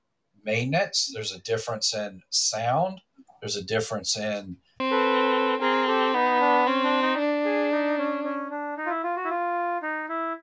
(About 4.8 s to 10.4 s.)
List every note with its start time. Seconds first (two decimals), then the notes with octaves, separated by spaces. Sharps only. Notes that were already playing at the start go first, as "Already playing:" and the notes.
Already playing: C4
4.91 A4 B4
5.61 C4 G#4 A#4
5.87 G4 A4
6.14 B3 D#4
6.40 D4
6.67 C4 C#4
6.84 D4
7.02 D#4
7.19 D4
7.45 G#4
7.72 D#4
7.98 C#4
8.24 C#4
8.51 D4
8.77 D#4
8.86 F4
8.90 E4
9.03 F4
9.16 F#4
9.25 E4
9.30 F4
9.82 D#4
10.09 E4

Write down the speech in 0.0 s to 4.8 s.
maintenance. There's a difference in sound. There's a difference in